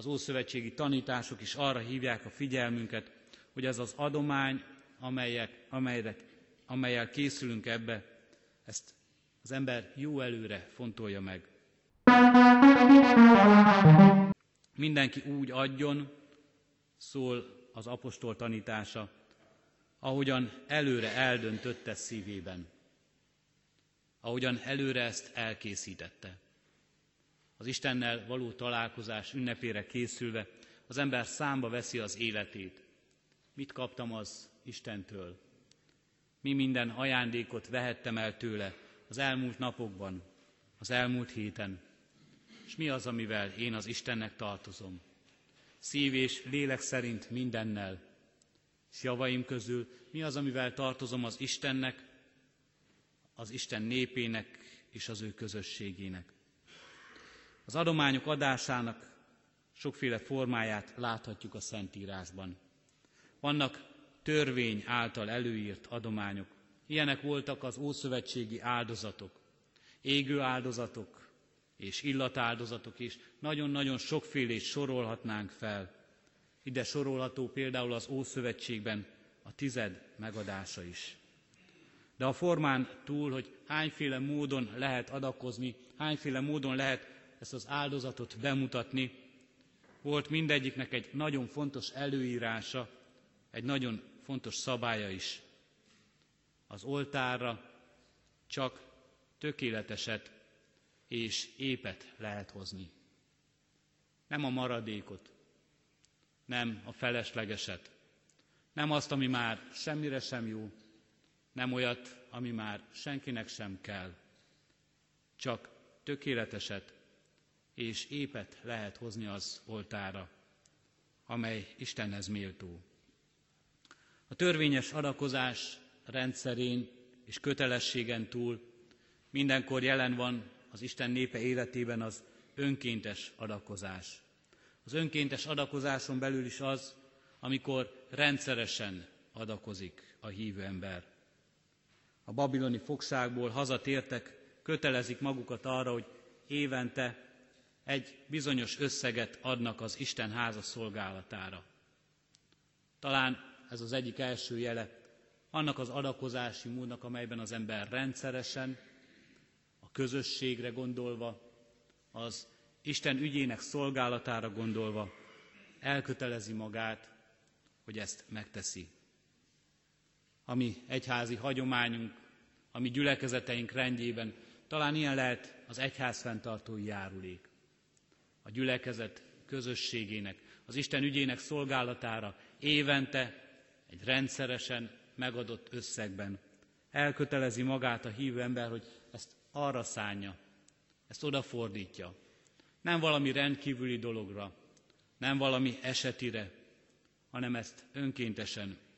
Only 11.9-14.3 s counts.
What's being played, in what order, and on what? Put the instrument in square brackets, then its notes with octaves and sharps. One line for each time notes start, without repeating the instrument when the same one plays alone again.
[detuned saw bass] B3
B3
C#4
B3
C#4
B3
A#3
G3
G#3
G#3
G3
D#3
G3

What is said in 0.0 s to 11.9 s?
az ószövetségi tanítások is arra hívják a figyelmünket, hogy ez az adomány, amelyek, amelyek, amelyel készülünk ebbe, ezt az ember jó előre fontolja meg.